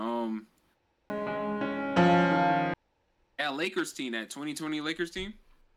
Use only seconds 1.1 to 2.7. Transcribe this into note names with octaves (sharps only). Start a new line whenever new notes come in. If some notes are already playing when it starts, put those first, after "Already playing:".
Already playing: G#3 C#4
G#3
C#4
F3 C#4
D#3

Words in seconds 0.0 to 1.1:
Um,